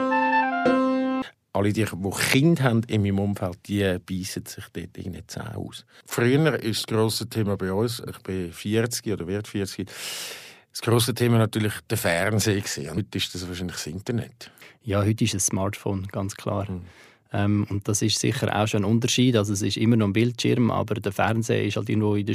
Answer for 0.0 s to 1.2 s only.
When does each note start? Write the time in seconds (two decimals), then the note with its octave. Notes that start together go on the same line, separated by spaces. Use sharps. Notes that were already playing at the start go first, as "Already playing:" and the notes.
Already playing: C4
0.11 A5
0.21 A5
0.32 A5
0.42 G5
0.52 F5
0.66 C4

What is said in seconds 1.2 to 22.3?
alle die, die Kinder haben in meinem Umfeld, die beißen sich dort irgendwie Zähne aus. Früher ist das grosse Thema bei uns, ich bin 40 oder werde 40, das grosse Thema natürlich der Fernseher. Heute ist das wahrscheinlich das Internet. Ja, heute ist es Smartphone, ganz klar. Mhm. Ähm, und das ist sicher auch schon ein Unterschied. Also es ist immer noch ein Bildschirm, aber der Fernseher ist halt irgendwo in der